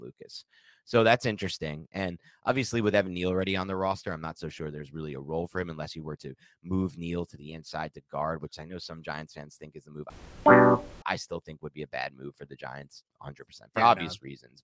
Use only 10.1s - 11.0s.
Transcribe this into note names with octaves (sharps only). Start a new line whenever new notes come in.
B2 G3 D4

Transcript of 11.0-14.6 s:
I still think would be a bad move for the Giants 100% for yeah, obvious no. reasons.